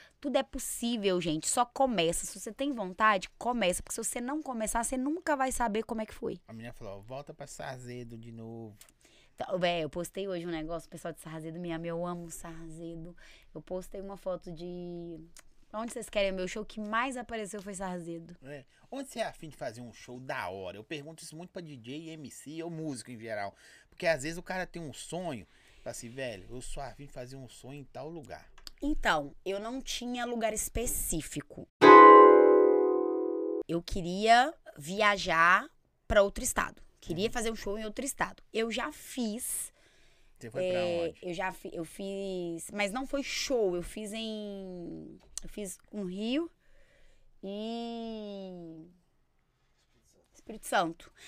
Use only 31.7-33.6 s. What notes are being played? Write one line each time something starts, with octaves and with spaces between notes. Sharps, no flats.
D4 E4 F#4 G#4 B4 C5